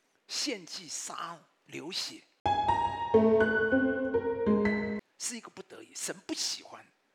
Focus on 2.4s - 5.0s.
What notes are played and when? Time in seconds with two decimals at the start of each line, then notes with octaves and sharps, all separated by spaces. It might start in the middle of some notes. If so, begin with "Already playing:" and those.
2.46 G#5
2.68 A#5
3.14 A3
3.40 F#6
3.72 C4
4.14 A#4
4.46 G#3
4.65 B6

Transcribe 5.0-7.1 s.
是一个不得已，神不喜欢，